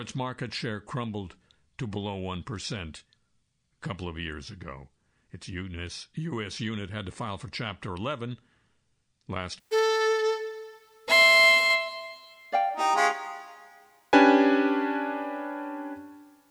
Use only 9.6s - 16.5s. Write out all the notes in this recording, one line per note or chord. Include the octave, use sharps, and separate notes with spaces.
A4
E5 C6
D5 F5 G5
D#4 E4 G4 G5
G#3 C#4 F4
C#4 D4 G4 B4 G#5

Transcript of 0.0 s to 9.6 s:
its market share crumbled to below 1% a couple of years ago. Its US, U.S. unit had to file for Chapter 11 last